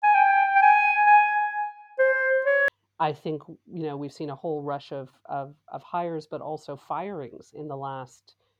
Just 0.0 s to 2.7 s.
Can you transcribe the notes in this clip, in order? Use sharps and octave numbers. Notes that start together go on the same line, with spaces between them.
G#5
G5
G5
G#5
G#5
C5
C#5